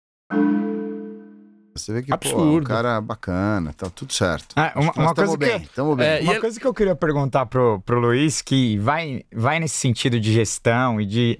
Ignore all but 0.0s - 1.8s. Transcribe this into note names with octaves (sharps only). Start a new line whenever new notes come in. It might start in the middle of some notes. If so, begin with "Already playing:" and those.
F#3 G#3 D4 E4 A4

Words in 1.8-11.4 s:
Você vê que, pô, Absurdo. o cara é bacana, tá tudo certo. É, uma- que uma coisa que- bem, tamo bem. É, e Uma ele- coisa que eu queria perguntar pro, pro Luiz, que vai, vai nesse sentido de gestão e de.